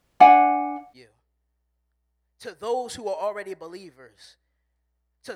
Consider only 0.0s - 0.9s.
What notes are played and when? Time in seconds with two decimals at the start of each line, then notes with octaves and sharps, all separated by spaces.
0.20 D4 F#5 G#5